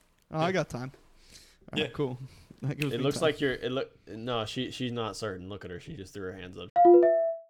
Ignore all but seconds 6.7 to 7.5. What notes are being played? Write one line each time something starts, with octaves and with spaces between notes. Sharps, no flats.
F5
F4
B4
E5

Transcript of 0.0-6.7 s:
Oh, I got time. All right, Yeah. cool. It looks time. like you're. It look. No, she she's not certain. Look at her. She just threw her hands up.